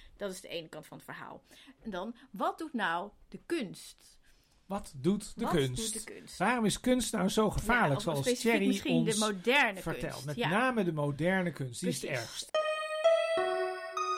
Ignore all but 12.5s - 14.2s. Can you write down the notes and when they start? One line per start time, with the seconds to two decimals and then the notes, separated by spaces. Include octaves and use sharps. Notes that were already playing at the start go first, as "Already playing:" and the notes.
12.54 D#5
13.04 E5
13.37 F#4
13.97 D#6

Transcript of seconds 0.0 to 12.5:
Dat is de ene kant van het verhaal. En dan, wat doet nou de kunst? Wat doet de wat kunst? doet de kunst? Waarom is kunst nou zo gevaarlijk, Ja, zoals Thierry misschien ons de moderne vertelt? kunst. Met ja, name de moderne kunst, die is het ergst.